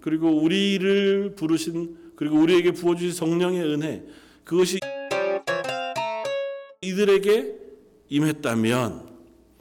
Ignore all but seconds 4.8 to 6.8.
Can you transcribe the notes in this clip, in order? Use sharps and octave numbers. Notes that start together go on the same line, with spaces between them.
C#4
F3 G3 C#4 G4
E3 F3 C#5
C4 F5
A3 A#5
C#5